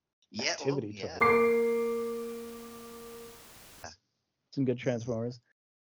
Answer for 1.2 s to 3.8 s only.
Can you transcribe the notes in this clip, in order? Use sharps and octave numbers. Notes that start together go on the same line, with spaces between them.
A#3 D6 C7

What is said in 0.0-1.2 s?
Yeah, activity well, yeah.